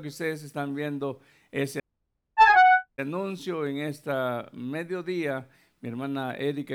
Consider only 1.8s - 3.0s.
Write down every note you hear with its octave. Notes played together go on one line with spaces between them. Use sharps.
A5
G#5
F#5